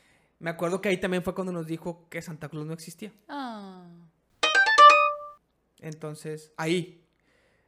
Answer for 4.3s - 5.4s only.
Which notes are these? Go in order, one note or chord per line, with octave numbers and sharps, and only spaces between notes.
D#5
G5
A5
D5
D#6